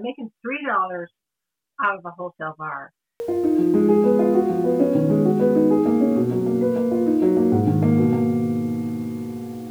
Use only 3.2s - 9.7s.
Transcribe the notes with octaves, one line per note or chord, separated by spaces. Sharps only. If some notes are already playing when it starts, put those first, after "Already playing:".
Already playing: A#4
F4
D#4
F3
G#3
G#4
B3
F4
F#4
F3
B3
C#4
D#3
G#3
F#4
B3
D#4
G#4
A#3
C#4
B2
F#3
A#3
B4
A#3
F4
D#4
F#3
A#3
G#2
D#3
A#3
B2
A#3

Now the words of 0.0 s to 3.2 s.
making three dollars out of a wholesale bar.